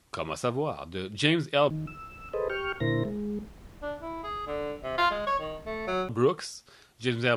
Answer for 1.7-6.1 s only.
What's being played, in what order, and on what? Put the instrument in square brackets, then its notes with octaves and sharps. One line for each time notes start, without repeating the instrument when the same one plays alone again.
[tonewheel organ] D#3
E6
G#4 A4 B4 C5 D#5
G4 G5 C#6 F6
A#2 D3 E4 A#4 C5 A#6
G#3
[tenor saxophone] D4
E4
G#4
D3
C3
F4
G#3
C#5
D#3
A3
F#3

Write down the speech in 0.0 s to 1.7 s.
Comment savoir? De James L.